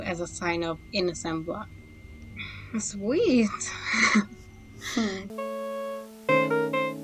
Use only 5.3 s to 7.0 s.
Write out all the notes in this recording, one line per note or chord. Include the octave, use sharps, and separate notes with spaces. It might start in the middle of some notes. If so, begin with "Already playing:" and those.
Already playing: A3
C#5
D#3 A3 C#4 A4 C5
A#4
C5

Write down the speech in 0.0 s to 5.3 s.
as a sign of innocent blood. Sweet. hmm.